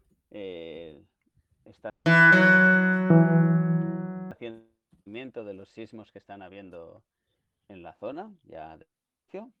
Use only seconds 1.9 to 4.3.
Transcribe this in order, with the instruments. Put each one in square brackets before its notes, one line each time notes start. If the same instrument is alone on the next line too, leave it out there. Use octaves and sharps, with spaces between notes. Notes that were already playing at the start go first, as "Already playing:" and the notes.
[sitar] E3
F#3
[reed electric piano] E3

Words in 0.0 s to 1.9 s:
eh, está